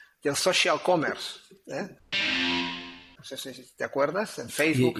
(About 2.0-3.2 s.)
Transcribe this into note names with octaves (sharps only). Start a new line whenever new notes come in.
G3
G#2
F2